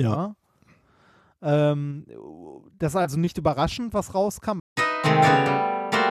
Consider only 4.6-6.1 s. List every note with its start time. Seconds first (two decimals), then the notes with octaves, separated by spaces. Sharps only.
4.77 D#4 B4 D#5 E5
5.04 C3 D#3 G#3 A3 C4
5.22 C#3 B3 F#4 C#5 D5 F5
5.46 G3
5.92 G3 A3 A#3 F#4 C5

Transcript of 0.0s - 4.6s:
Ja. Ne? Ähm, das ist also nicht überraschend, was rauskam.